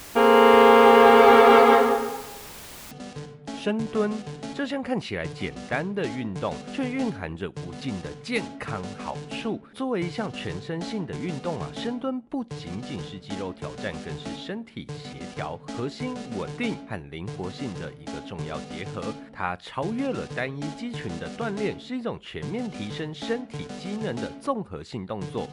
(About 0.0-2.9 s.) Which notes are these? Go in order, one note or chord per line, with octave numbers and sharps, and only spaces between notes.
A#3 C4 G#4 A4